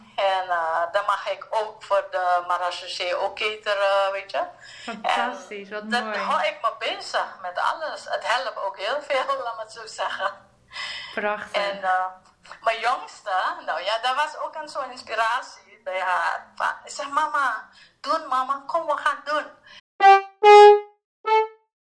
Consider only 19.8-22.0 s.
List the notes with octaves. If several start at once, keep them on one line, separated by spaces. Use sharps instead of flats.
G4
G#4
A4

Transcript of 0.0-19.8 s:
En uh, dan mag ik ook voor de marachaussee ook cateren, weet je. Fantastisch, wat mooi. Dan hou ik me bezig met alles. Het helpt ook heel veel, laat me het zo zeggen. Prachtig. En uh, mijn jongste, nou ja, dat was ook een zo'n inspiratie bij haar. Ik zeg, mama, doen mama, kom we gaan doen.